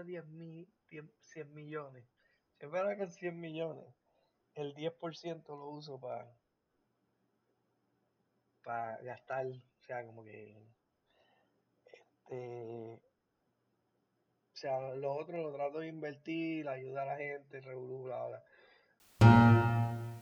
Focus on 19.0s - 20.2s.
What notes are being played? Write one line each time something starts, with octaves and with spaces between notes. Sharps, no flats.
A#2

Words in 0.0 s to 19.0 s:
10 mil, 100 millones, si fuera con 100 millones, el 10% lo uso para para gastar, o sea, como que este o sea, lo otro lo trato de invertir, ayudar a la gente, regular,